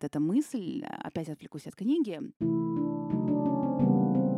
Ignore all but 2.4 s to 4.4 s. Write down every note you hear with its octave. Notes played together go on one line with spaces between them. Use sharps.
C3 E3 A3 E4
D4
C#3 F#3 A3 D#4
D4
C#4
C4
C#3 E3 G3 A#3 B3
C4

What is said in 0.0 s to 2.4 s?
эта мысль, опять отвлекусь от книги,